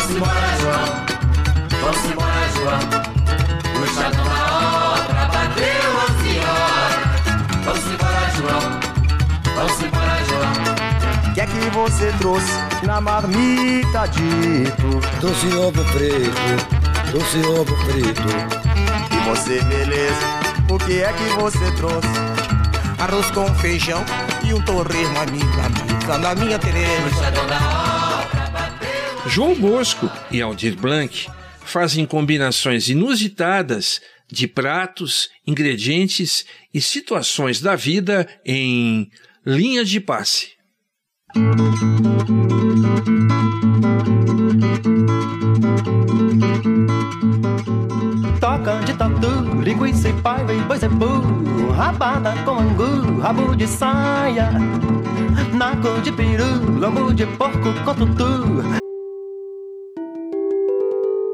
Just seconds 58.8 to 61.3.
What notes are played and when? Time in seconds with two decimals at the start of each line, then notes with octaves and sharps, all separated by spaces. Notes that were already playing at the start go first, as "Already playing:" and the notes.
Already playing: G4
59.97 E4
60.15 E4
60.33 G4
60.51 G4
60.68 B4
60.80 A4
60.91 G4
61.04 A4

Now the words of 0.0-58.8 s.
Você trouxe na marmita dito? Doce ovo preto, doce ovo frito. E você, beleza? O que é que você trouxe? Arroz com feijão e um torresmo amiga, amiga na minha Tereza. João Bosco e Aldir Blanc fazem combinações inusitadas de pratos, ingredientes e situações da vida em Linha de Passe. Toca de tatu, linguiça e paiva e boi zebu Rabada com angu, rabo de saia. Naco de peru, lombo de porco com tutu.